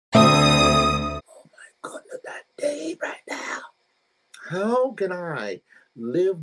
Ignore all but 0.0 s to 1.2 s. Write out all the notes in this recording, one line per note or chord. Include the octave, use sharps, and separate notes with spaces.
D2 A3 C4 E5 D#6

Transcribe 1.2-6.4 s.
Oh my goodness, that deep right now. How can I live